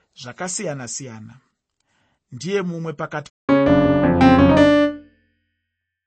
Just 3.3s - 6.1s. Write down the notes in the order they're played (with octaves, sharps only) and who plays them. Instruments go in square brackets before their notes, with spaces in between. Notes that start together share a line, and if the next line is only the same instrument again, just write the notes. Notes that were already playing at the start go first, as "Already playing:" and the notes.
[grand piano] C#3 C#4
F#1 D4
F#1
F2
C#3 C4
F#1 C#4
D#4
D4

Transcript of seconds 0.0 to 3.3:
zvakasiyana-siyana. Ndiye mumwe pakati